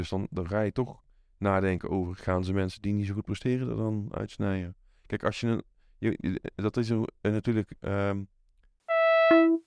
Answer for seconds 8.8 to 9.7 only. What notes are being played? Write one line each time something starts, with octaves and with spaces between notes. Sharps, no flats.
E5
E4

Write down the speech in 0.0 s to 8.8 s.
Dus dan, dan ga je toch nadenken over, gaan ze mensen die niet zo goed presteren er dan uitsnijden? Kijk, als je een, je, dat is een, natuurlijk, um,